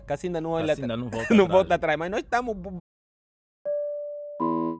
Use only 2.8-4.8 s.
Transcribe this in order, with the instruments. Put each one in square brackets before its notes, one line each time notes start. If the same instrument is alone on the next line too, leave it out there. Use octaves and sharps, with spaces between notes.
[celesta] D5
[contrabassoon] E2 [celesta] B5 C6